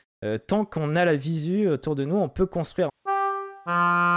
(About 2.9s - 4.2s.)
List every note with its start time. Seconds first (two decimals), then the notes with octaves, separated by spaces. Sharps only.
3.07 G4
3.68 F3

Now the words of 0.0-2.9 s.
euh, tant qu'on a la visu autour de nous, on peut construire.